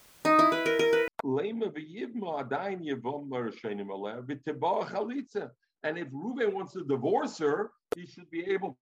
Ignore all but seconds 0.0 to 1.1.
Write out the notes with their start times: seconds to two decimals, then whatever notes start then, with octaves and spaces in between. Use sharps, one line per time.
0.25 D#4
0.39 E4
0.52 B4
0.66 A#4
0.79 A#4
0.93 B4